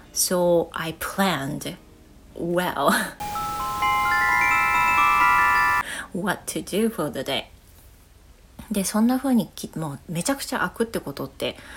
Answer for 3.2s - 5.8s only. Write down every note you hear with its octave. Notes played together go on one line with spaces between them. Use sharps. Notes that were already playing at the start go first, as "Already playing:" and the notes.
Already playing: G#5
E6
C6
G#5 C6 C7
F6
A6
B6
B5 C7
D7
E6 E7
B5 E6 E7
E7
D6 E6 D7
B5 F6 B6
A6
B5
A6